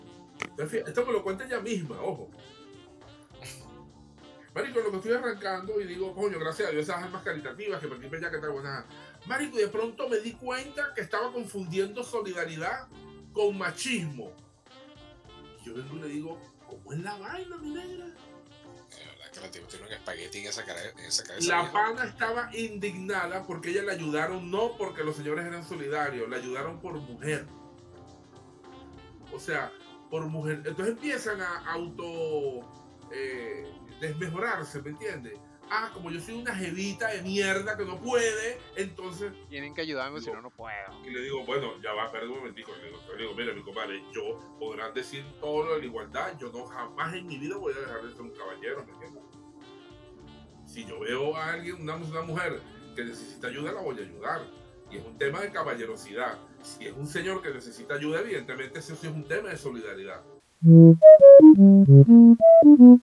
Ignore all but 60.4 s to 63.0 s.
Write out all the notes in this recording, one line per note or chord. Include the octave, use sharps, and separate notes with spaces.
E3
D#5
C#5
D#4
G3
C#3
A#3
E5
D4
B3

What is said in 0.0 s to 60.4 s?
Esto me lo cuenta ella misma, ojo. Marico, lo que estoy arrancando y digo, coño, gracias a Dios, esas almas caritativas que me ya que tal buena. Marico, y de pronto me di cuenta que estaba confundiendo solidaridad con machismo. Y yo vengo y le digo, ¿cómo es la vaina, mi negra? De verdad que la tipa tiene un espagueti en esa, cara, en esa cabeza. La vieja. pana estaba indignada porque ella la ayudaron, no porque los señores eran solidarios, la ayudaron por mujer. O sea, por mujer. Entonces empiezan a auto eh, desmejorarse, ¿me entiendes? Ah, como yo soy una jevita de mierda que no puede, entonces Tienen que ayudarme, si no, no puedo. y le digo, bueno, ya va, espera un momentico. Le digo, le digo, mira, mi compadre, yo podrán decir todo lo de la igualdad, yo no jamás en mi vida voy a dejar de ser un caballero, ¿me entiendes? Si yo veo a alguien, una, una mujer que necesita ayuda, la voy a ayudar. Y es un tema de caballerosidad. Si es un señor que necesita ayuda, evidentemente eso sí es un tema de solidaridad.